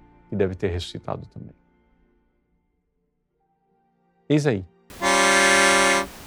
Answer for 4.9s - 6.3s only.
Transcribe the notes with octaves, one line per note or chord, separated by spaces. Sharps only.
G3 C#4 F4